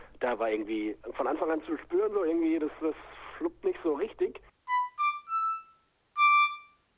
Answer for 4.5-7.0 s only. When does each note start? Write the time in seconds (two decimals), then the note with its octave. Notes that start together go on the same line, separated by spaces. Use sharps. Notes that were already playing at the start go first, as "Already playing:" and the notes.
4.68 B5
4.99 D6
5.28 E6
6.17 D6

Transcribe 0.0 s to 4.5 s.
Da war irgendwie von Anfang an zu spüren, so irgendwie, das, das fluppt nicht so richtig.